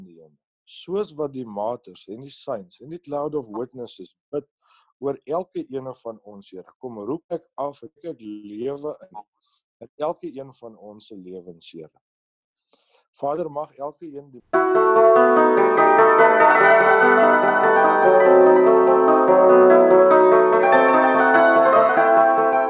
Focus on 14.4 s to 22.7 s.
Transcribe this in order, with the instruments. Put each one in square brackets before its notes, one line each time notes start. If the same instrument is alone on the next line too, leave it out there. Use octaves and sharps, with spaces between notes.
[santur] E4 F#4
A3
A3
B3
D#4
G3
D#4 G4
A3 A4
A3 B4
D#4 A4
F#5
E5
G3 F#5
E5
G3
F#5
B3 F#5
D#4 E5
F#5
G3
F#5
A3 A5
G5
D#4
F#5
F#3 G5
B5
C4 A5
D#4
B5
A3
C4
D#4
F#3
B3
E4
F#3
D#4
A3
A3
G5
C4 A5
A5
D#4
G5
A3
F#5
E4 F#5
A3
C5
A3 D#5
E5
F#5
E4 G5
A3
A3
G5